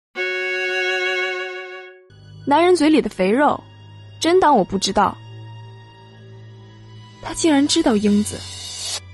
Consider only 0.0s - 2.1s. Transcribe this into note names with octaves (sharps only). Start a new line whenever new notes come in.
F#4 C#5